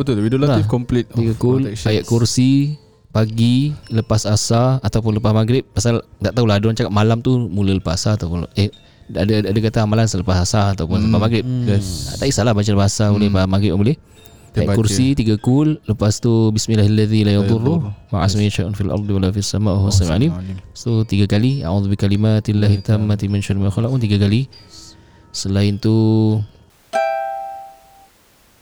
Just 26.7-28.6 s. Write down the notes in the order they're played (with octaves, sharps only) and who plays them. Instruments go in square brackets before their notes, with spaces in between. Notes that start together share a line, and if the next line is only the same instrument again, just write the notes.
[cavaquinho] E5 G5